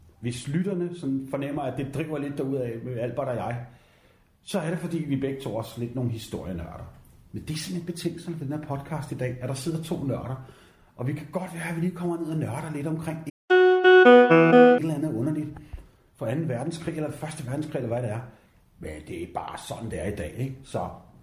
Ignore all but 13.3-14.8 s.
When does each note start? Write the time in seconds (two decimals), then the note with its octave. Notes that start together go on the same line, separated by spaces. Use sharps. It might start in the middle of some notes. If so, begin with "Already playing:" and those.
13.50 F#4
13.84 F#4
14.05 B3
14.30 E3
14.52 B3